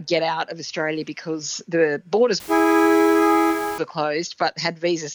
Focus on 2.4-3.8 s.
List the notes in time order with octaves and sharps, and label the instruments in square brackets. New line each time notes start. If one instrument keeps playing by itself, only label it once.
[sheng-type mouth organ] E4 G#4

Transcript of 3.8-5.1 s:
were closed, but had visas